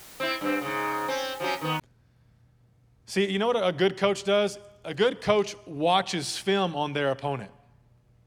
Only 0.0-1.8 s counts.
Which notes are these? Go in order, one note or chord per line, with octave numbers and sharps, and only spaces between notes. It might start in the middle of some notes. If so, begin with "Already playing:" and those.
C4 E4
G2 C4
G#2 C#3
C4 C#4
F3 F#3 C#4
D#3 B3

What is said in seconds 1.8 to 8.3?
See, you know what a good coach does? A good coach watches film on their opponent.